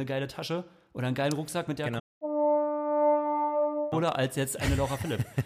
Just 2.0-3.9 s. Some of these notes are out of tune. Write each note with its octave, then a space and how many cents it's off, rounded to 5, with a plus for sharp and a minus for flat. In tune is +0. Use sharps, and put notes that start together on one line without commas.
D4 +20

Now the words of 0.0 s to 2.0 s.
geile Tasche oder einen geilen Rucksack mit der Genau.